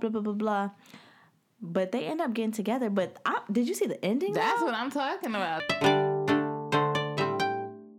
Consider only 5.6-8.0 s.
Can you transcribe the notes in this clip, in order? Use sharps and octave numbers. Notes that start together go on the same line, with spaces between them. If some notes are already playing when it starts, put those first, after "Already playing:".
Already playing: D5
E5
D3 G3 D4 D5
D3 A3 D4
D3 A3 D4 C5
D5
A2 G3 C4 E5
G5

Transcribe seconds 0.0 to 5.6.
Blah blah blah blah." But they end up getting together. But I, did you see the ending? That's though? what I'm talking about.